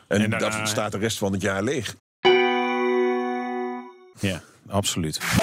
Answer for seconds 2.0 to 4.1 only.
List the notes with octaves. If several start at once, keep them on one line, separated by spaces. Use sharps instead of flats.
B3 F#4 G5